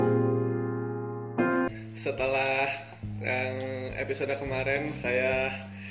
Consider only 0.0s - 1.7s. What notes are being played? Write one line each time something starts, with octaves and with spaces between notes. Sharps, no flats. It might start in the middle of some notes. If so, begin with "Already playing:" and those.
Already playing: A#2 G3 C4 F4 G#4
F3 C4 F4 C5